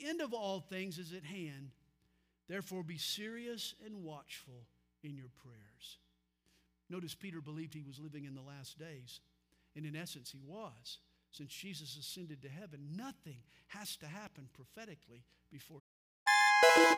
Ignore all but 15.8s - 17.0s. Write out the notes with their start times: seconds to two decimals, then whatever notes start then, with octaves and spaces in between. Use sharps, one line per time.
16.27 G#5 C6 A6
16.63 B4 E5
16.77 E4 B4